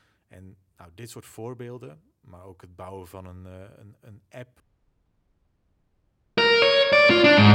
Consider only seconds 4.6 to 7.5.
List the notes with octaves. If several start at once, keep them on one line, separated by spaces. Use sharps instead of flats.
A#4
C#5
D5
F4
D4
G#2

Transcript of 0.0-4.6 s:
En nou, dit soort voorbeelden, maar ook het bouwen van een, uh, een, een, app